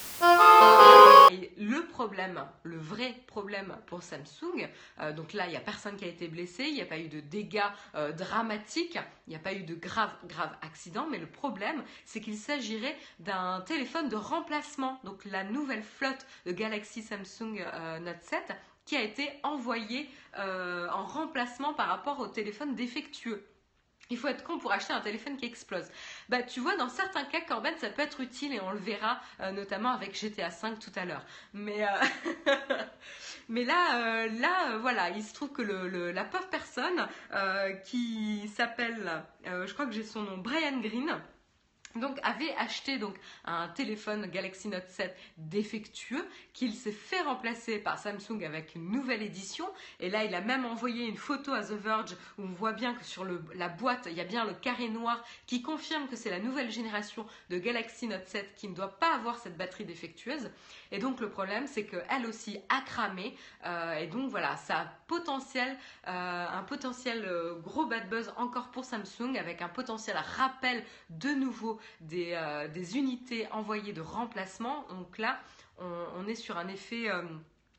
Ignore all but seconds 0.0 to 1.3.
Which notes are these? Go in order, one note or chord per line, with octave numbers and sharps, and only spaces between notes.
F4
A4 D#6
A3 C5
G#4 B4 C5
C#5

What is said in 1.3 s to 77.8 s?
et le problème, le vrai problème pour Samsung, euh, donc là il n'y a personne qui a été blessé, il n'y a pas eu de dégâts dramatiques, il n'y a pas eu de grave, grave accident, mais le problème c'est qu'il s'agirait d'un téléphone de remplacement. Donc la nouvelle flotte de Galaxy Samsung Note 7 qui a été envoyé en remplacement par rapport au téléphone défectueux. Il faut être con pour acheter un téléphone qui explose. Bah, tu vois, dans certains cas, Corben, ça peut être utile et on le verra euh, notamment avec GTA 5 tout à l'heure. Mais, euh, mais là, euh, là, voilà, il se trouve que la pauvre personne qui s'appelle, je crois que j'ai son nom, Brian Green, donc avait acheté donc un téléphone Galaxy Note 7 défectueux qu'il s'est fait remplacer par Samsung avec une nouvelle édition. Et là il a même envoyé une photo à The Verge où on voit bien que sur la boîte il y a bien le carré noir qui confirme que c'est la nouvelle génération de Galaxy Note 7 qui ne doit pas avoir cette batterie défectueuse. Et donc le problème c'est qu'elle aussi a cramé euh, et donc voilà ça a potentiel euh, un potentiel euh, gros bad buzz encore pour Samsung avec un potentiel rappel de nouveau euh, des, unités envoyées de remplacement. Donc là, on, est sur un effet... Euh,